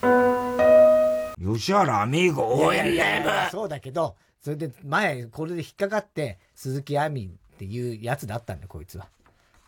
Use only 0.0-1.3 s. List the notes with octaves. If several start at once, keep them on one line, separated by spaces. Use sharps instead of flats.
B3
D#5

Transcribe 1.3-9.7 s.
吉原アミーゴ応援ネームやそうだけど、それで前、これで引っかかって、鈴木亜美っていうやつだったんだよ、こいつは。